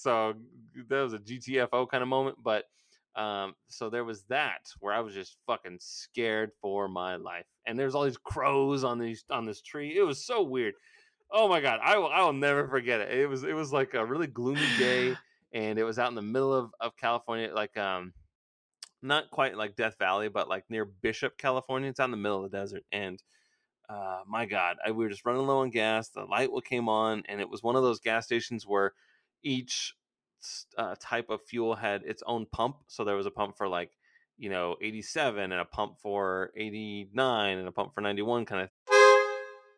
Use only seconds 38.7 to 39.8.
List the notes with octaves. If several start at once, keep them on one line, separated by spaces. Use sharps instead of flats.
G#4 C5